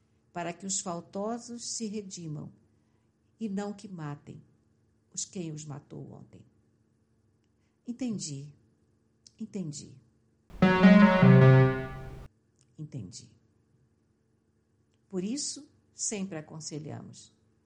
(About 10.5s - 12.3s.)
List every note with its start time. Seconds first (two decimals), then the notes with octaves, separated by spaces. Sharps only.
10.62 F#3
10.83 G#3
11.02 F#3
11.22 C3
11.41 C3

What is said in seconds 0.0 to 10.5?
para que os faltosos se redimam e não que matem os quem os matou ontem. Entendi, entendi,